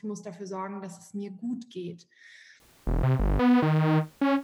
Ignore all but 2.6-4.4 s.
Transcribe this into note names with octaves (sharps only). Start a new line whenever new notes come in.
E1
C3
G1
B3
D#3
C#4